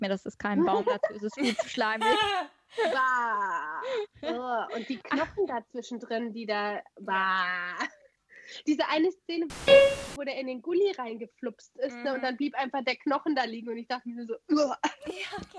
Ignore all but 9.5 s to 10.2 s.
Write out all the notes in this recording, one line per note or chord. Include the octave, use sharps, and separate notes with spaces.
C#5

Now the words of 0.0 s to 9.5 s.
mir, das ist kein Baum, dazu ist es viel zu schleimig. oh, und die Knochen da zwischendrin, die da. Bah. Diese eine Szene,